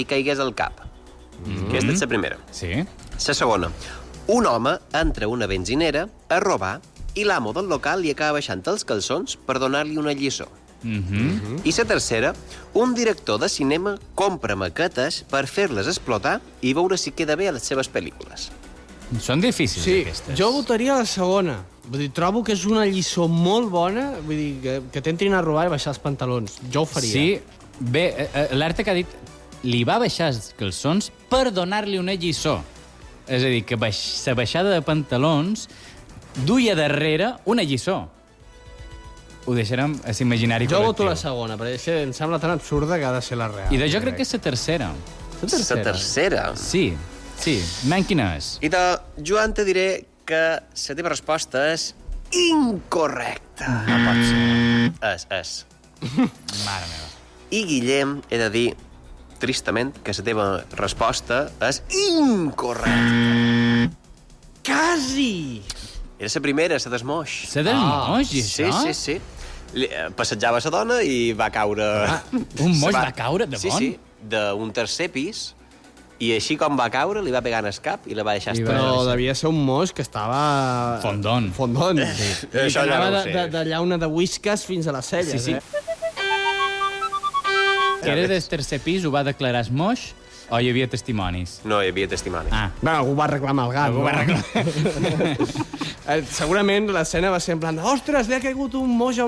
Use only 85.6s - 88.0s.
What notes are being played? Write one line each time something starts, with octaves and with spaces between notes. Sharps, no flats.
D5
E5
E5
G4
A5
A#5
C#6
D6
E6
D6
D6
C#6
G4 D6
E6
D6
C#6